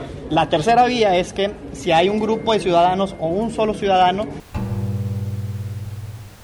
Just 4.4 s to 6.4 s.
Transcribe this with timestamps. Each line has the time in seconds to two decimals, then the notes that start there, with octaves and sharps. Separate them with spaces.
4.54 G2 A#2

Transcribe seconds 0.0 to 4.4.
La tercera vía es que si hay un grupo de ciudadanos o un solo ciudadano